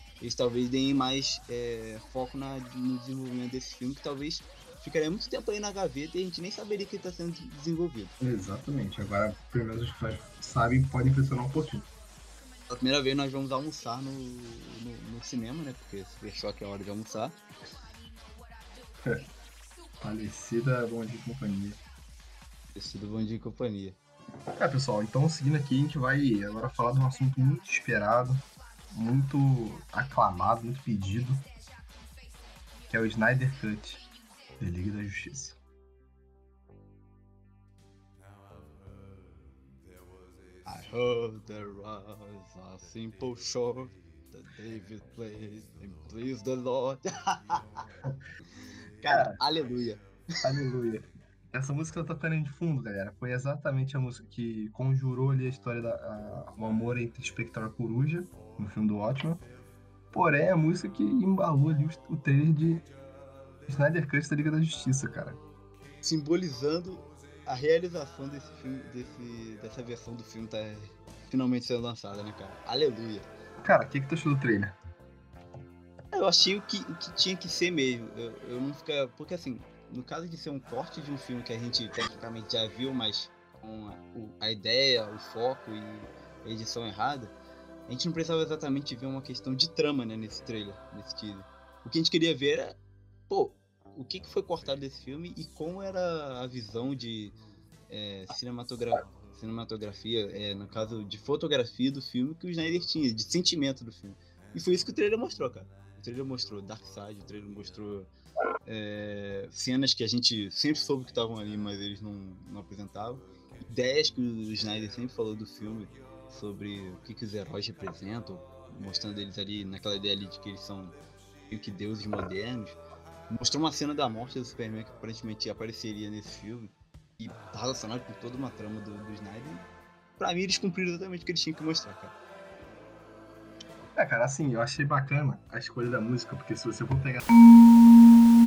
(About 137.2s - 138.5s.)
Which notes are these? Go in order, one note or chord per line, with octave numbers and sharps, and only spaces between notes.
A#3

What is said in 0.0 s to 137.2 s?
eles talvez deem mais é, foco na, no desenvolvimento desse filme, que talvez ficaria muito tempo aí na gaveta e a gente nem saberia que está sendo desenvolvido. Exatamente. Agora, pelo menos os fãs sabem pode impressionar um pouquinho. Pela primeira vez nós vamos almoçar no, no, no cinema, né? Porque se fechou que é hora de almoçar. É. Falecida Bom Dia e Companhia. Falecida Bom Dia e Companhia. É, pessoal, então seguindo aqui, a gente vai agora falar de um assunto muito esperado, muito aclamado, muito pedido, que é o Snyder Cut. The Liga da Justiça. I heard there was a simple shore that David played and pleased the Lord. Cara, aleluia. Aleluia. Essa música tá tocando de fundo, galera. Foi exatamente a música que conjurou ali a história da a, o amor entre Spectre e Coruja, no filme do Watchmen. Porém, é a música que embalou ali o, o trailer de Snyder Cut da Liga da Justiça, cara. Simbolizando a realização desse filme, desse, dessa versão do filme tá finalmente sendo lançada, né, cara? Aleluia. Cara, o que, que tu achou do trailer? Eu achei o que, o que tinha que ser mesmo. Eu, eu não fica. Porque assim, no caso de ser um corte de um filme que a gente tecnicamente já viu, mas com a, a ideia, o foco e a edição errada, a gente não precisava exatamente ver uma questão de trama né, nesse trailer, nesse teaser. O que a gente queria ver era, pô, o que, que foi cortado desse filme e como era a visão de é, cinematogra cinematografia, é, no caso de fotografia do filme que o Snyder tinha, de sentimento do filme. E foi isso que o trailer mostrou, cara. O trailer mostrou Dark Side, o trailer mostrou é, cenas que a gente sempre soube que estavam ali, mas eles não, não apresentavam. Ideias que o Snyder sempre falou do filme sobre o que, que os heróis representam, mostrando eles ali naquela ideia ali de que eles são meio que deuses modernos. Mostrou uma cena da morte do Superman que aparentemente apareceria nesse filme e tá relacionado com toda uma trama do, do Snyder. Pra mim, eles cumpriram exatamente o que eles tinham que mostrar, cara. É, cara, assim, eu achei bacana a escolha da música, porque se você for pegar